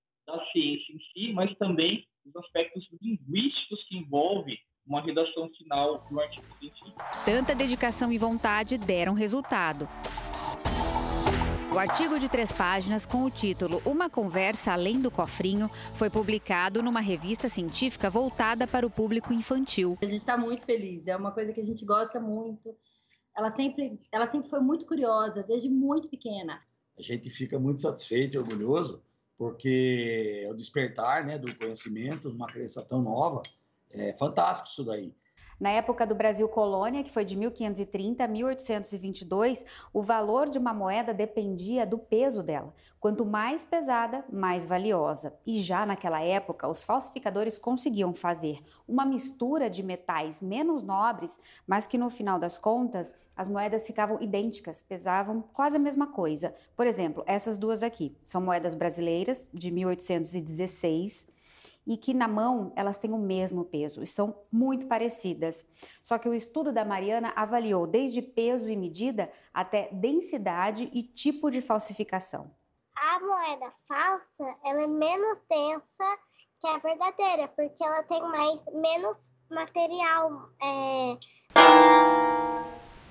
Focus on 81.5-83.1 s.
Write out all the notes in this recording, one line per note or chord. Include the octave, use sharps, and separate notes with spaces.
D#3 E3 A#3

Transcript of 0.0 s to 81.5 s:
da ciência em si, mas também os aspectos linguísticos que envolvem uma redação final do artigo científico. Tanta dedicação e vontade deram resultado. O artigo de três páginas com o título Uma Conversa Além do Cofrinho foi publicado numa revista científica voltada para o público infantil. A gente está muito feliz, é uma coisa que a gente gosta muito. Ela sempre, ela sempre foi muito curiosa, desde muito pequena. A gente fica muito satisfeito e orgulhoso, porque é o despertar né, do conhecimento, uma criança tão nova, é fantástico isso daí. Na época do Brasil colônia, que foi de 1530 a 1822, o valor de uma moeda dependia do peso dela. Quanto mais pesada, mais valiosa. E já naquela época, os falsificadores conseguiam fazer uma mistura de metais menos nobres, mas que no final das contas as moedas ficavam idênticas, pesavam quase a mesma coisa. Por exemplo, essas duas aqui são moedas brasileiras de 1816 e que na mão elas têm o mesmo peso e são muito parecidas. Só que o estudo da Mariana avaliou desde peso e medida até densidade e tipo de falsificação. A moeda falsa ela é menos densa que a verdadeira, porque ela tem mais menos material, é,